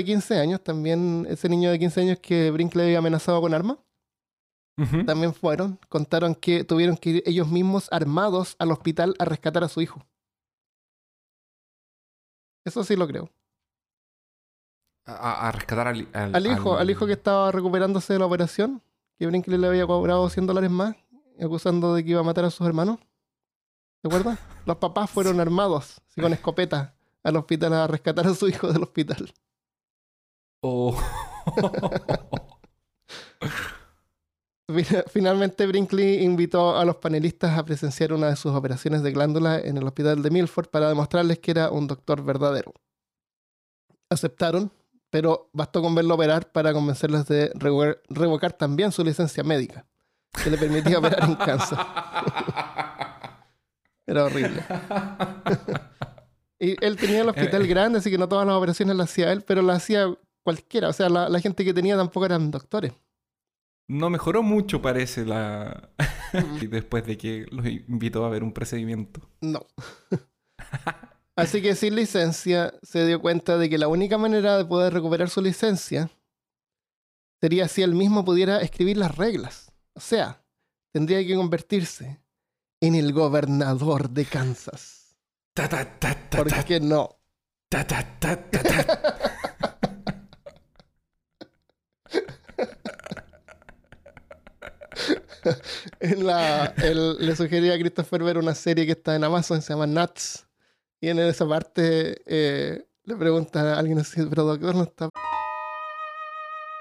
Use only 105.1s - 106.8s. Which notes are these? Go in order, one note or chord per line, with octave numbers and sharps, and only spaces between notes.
D#5 B5
A#5
A5 B5